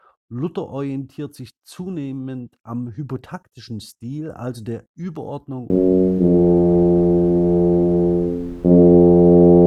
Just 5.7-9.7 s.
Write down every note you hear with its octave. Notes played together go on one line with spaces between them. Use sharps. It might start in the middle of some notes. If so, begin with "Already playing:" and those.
Already playing: F#2
F2
F2